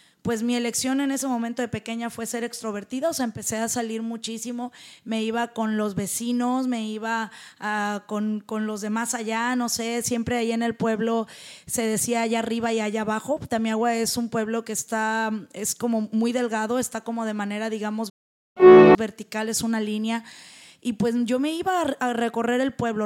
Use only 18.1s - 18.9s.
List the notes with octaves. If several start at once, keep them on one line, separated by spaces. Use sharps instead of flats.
E3 A3 D4 F#4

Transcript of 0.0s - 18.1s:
pues mi elección en ese momento de pequeña fue ser extrovertida, o sea, empecé a salir muchísimo, me iba con los vecinos, me iba ah, con, los demás allá, no sé, siempre ahí en el pueblo se decía allá arriba y allá abajo. Tamiagua es un pueblo que está, es como muy delgado, está como de manera, digamos,